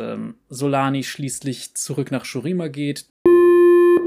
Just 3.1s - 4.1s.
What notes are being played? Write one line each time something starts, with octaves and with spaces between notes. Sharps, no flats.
F4